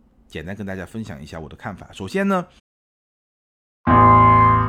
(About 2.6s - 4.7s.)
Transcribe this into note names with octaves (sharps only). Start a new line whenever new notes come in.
A1 E2 C6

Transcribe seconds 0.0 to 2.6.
简单跟大家分享一下我的看法。首先呢，